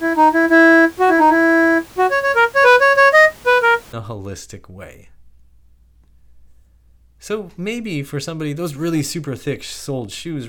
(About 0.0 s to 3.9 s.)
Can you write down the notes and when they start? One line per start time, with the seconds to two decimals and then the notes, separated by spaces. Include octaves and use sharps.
0.01 E4
0.17 D#4
0.34 E4
0.50 E4
1.00 F#4
1.09 E4
1.20 D#4
1.30 E4
1.98 F#4
2.11 C#5
2.23 C#5
2.36 A#4
2.55 C#5
2.64 B4
2.81 C#5
2.97 C#5
3.14 D#5
3.46 B4
3.63 A#4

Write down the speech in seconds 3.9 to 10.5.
a holistic way. So maybe for somebody, those really super thick soled shoes